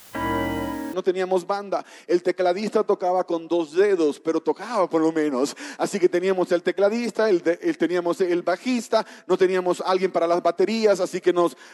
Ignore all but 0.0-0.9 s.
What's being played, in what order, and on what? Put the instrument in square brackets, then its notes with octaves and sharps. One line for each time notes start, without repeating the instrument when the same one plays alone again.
[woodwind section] C2 A2 B5 [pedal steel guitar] A#3 C#4 D#4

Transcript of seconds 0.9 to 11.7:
No teníamos banda. El tecladista tocaba con dos dedos, pero tocaba por lo menos. Así que teníamos el tecladista, el, teníamos el bajista, no teníamos alguien para las baterías, así que nos